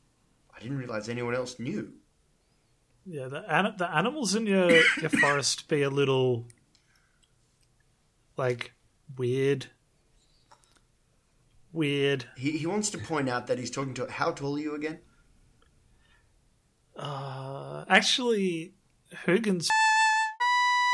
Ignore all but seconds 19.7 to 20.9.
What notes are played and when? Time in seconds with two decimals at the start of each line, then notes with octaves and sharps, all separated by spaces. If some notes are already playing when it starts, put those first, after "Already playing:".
Already playing: A5
20.41 B5